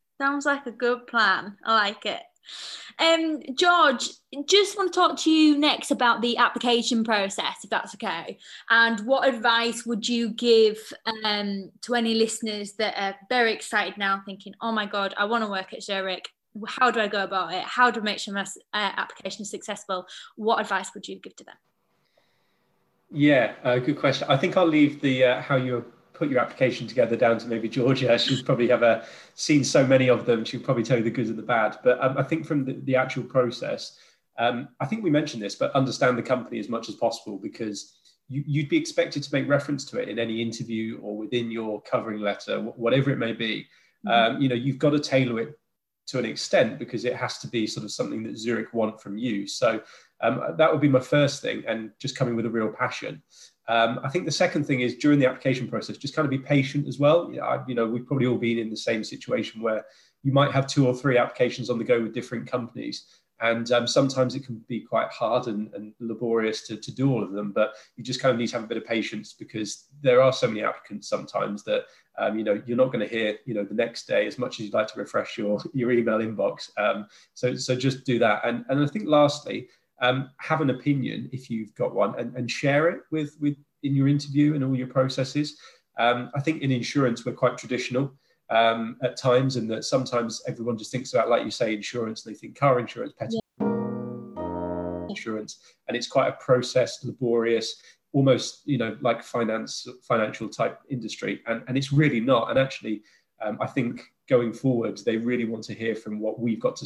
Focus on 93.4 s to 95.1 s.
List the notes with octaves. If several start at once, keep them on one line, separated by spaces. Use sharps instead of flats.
B2 G#3 C#4 A#4 D6
F2 D#4 D#5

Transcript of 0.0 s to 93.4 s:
Sounds like a good plan. I like it. Um, George, just want to talk to you next about the application process, if that's okay. And what advice would you give um, to any listeners that are very excited now, thinking, "Oh my God, I want to work at Zurich. How do I go about it? How do I make sure my uh, application is successful?" What advice would you give to them? Yeah, uh, good question. I think I'll leave the uh, how you're put your application together down to maybe Georgia. She's probably have a, seen so many of them. She'll probably tell you the good and the bad. But um, I think from the, the actual process, um, I think we mentioned this, but understand the company as much as possible because you, would be expected to make reference to it in any interview or within your covering letter, whatever it may be. Mm-hmm. Um, you know, you've got to tailor it to an extent because it has to be sort of something that Zurich want from you. So um, that would be my first thing, and just coming with a real passion. Um, I think the second thing is during the application process, just kind of be patient as well. You know, we've probably all been in the same situation where you might have two or three applications on the go with different companies. And um, sometimes it can be quite hard and, and laborious to, to do all of them, but you just kind of need to have a bit of patience because there are so many applicants sometimes that um, you know you're not going to hear you know the next day as much as you'd like to refresh your your email inbox. Um, so so just do that. And and I think lastly, um, have an opinion if you've got one and, and share it with, with in your interview and all your processes. Um, I think in insurance, we're quite traditional um, at times, and that sometimes everyone just thinks about, like you say, insurance, they think car insurance, pet yeah.